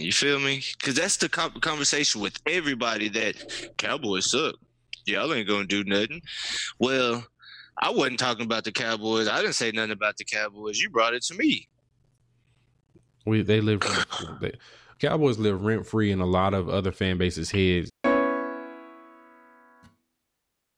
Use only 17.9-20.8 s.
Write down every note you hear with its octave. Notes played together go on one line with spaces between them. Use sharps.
B3 C#4 E4 C#5